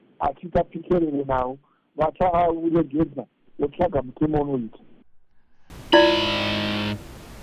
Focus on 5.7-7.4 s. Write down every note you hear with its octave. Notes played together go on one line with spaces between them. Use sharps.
G#2 E4 F4 D5 B5